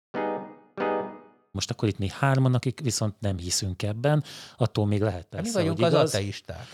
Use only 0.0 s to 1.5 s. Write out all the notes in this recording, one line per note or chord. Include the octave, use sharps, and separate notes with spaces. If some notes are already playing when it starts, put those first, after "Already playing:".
G3 B3 D#4 G#4
G3 B3 D#4 G#4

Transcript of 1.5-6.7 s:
most akkor itt mi hárman, akik viszont nem hiszünk ebben, attól még lehet persze, mi vagyunk az igaz. ateisták,